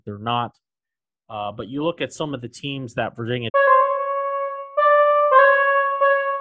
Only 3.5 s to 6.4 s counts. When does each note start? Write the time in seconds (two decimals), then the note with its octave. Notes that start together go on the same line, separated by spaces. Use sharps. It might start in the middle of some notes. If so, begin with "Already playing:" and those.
3.54 C#5
3.67 C5
3.81 C#5
4.77 D5
5.31 C5
5.39 C#5
6.01 C#5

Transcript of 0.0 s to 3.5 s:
they're not. Uh, but you look at some of the teams that Virginia